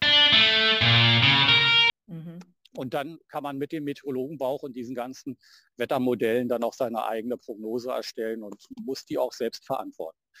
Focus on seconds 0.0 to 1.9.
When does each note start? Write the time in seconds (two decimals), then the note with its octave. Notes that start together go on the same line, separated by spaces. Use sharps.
0.03 D4
0.33 A3
0.82 A#2
1.23 C#3
1.49 A#4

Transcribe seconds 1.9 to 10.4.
Mhm. Und dann kann man mit dem Meteorologenbauch und diesen ganzen Wettermodellen dann auch seine eigene Prognose erstellen und muss die auch selbst verantworten.